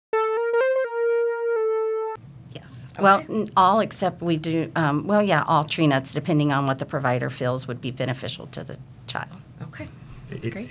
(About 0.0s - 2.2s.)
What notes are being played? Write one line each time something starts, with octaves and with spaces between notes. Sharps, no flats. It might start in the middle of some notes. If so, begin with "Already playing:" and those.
A4
A#4
A#4
C5
C5
A#4
A4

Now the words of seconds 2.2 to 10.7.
Yes. Well, n- all except we do. Um, well, yeah, all tree nuts, depending on what the provider feels would be beneficial to the child. That's It- great.